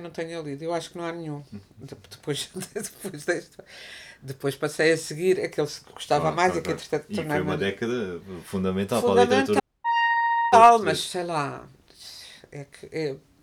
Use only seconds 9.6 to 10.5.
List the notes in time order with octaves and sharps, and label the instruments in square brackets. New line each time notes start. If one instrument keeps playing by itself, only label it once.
[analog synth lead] A#5